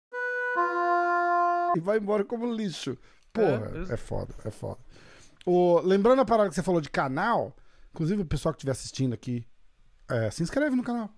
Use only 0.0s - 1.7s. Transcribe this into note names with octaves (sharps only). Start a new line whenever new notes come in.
B4
F4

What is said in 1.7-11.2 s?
E vai embora como lixo. Porra, É, é, foda, é foda. O, lembrando a parada que você falou de canal, inclusive o pessoal que estiver assistindo aqui, é, se inscreve no canal.